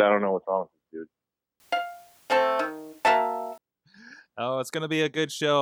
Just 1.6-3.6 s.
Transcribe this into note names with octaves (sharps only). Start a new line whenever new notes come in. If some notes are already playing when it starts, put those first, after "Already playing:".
F5
A3 C4 A4 A5
D#3
A#3 F#4 E5 A5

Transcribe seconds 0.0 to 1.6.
I don't know what's wrong with.